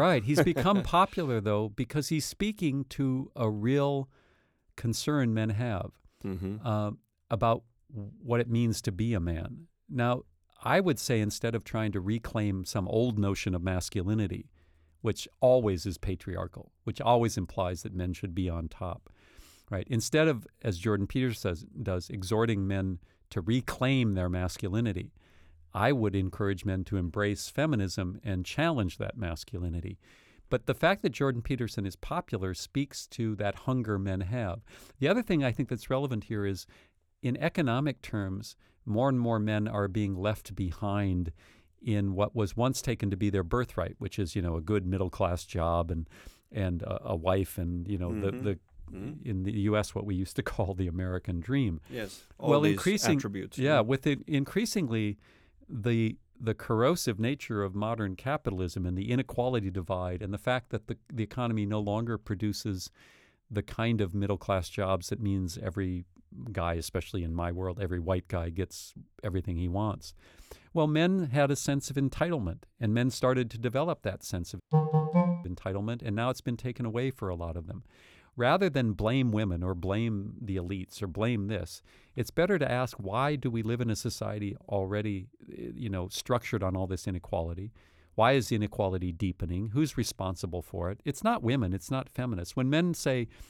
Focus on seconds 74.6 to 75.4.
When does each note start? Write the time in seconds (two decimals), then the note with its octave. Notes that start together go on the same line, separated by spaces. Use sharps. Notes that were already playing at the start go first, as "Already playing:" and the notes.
74.73 D#3
74.93 D#3
75.15 F3